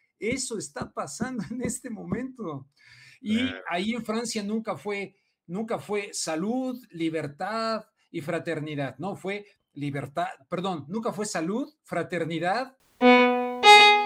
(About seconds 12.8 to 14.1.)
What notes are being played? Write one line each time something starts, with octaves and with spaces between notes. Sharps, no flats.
B3
G#4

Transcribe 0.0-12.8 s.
Eso está pasando en este momento. Y ahí en Francia nunca fue, nunca fue salud, libertad y fraternidad, no, fue libertad, perdón, nunca fue salud, fraternidad.